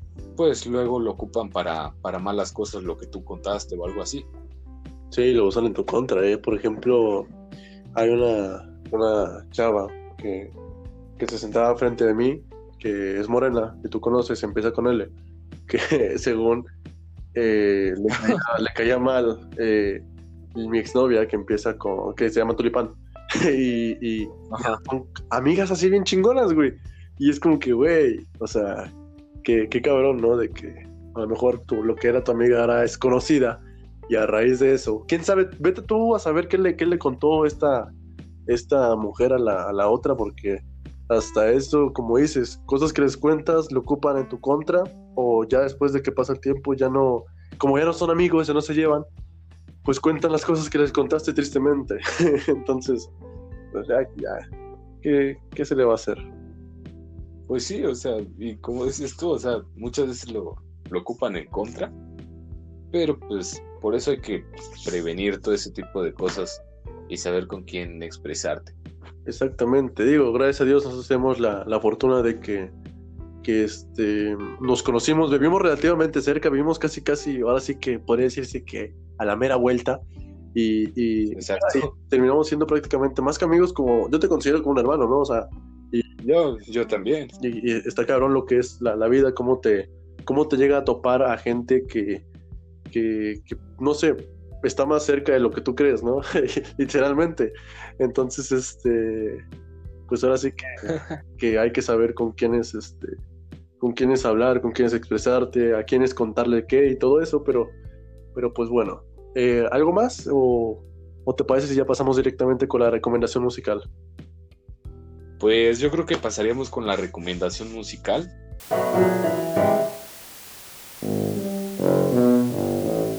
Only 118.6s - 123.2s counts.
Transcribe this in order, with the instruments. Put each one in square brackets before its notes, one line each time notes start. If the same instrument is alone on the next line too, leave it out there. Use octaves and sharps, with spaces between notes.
[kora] B2 F#3 A3 B3
A#2 F#3 G#4
E3
C3 E3 G3 G#3
[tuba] G#1
G3
F#1
B2
G1
A1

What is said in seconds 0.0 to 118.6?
pues luego lo ocupan para, para malas cosas lo que tú contaste o algo así. Sí, lo usan en tu contra, ¿eh? Por ejemplo, hay una, una chava que, que se sentaba frente de mí, que es morena, que tú conoces, empieza con L que según eh, le, caía, mal eh, mi exnovia que empieza con, que se llama Tulipán. y, son amigas así bien chingonas, güey. Y es como que, güey, o sea, qué, cabrón, ¿no? De que a lo mejor tú, lo que era tu amiga ahora es conocida y a raíz de eso, quién sabe, vete tú a saber qué le, qué le contó esta, esta mujer a la, a la otra, porque hasta eso, como dices, cosas que les cuentas lo ocupan en tu contra o ya después de que pasa el tiempo ya no, como ya no son amigos, ya no se llevan, pues cuentan las cosas que les contaste tristemente. Entonces, pues ya, ya ¿qué, ¿qué, se le va a hacer? Pues sí, o sea, y como dices tú, o sea, muchas veces lo, lo ocupan en contra, pero pues por eso hay que prevenir todo ese tipo de cosas y saber con quién expresarte. Exactamente, digo, gracias a Dios nos hacemos la, la fortuna de que, que este, nos conocimos, vivimos relativamente cerca, vivimos casi, casi, ahora sí que podría decirse que a la mera vuelta. Y, y terminamos siendo prácticamente más que amigos, como yo te considero como un hermano, ¿no? O sea, y, yo, yo también. Y, está cabrón lo que es la, la, vida, cómo te, cómo te llega a topar a gente que, que, que no sé, está más cerca de lo que tú crees, ¿no? Literalmente. Entonces, este, pues ahora sí que, hay que saber con quiénes, este, con quiénes hablar, con quiénes expresarte, a quiénes contarle qué y todo eso, pero, pero pues bueno. Eh, ¿Algo más? O, ¿O te parece si ya pasamos directamente con la recomendación musical? Pues yo creo que pasaríamos con la recomendación musical.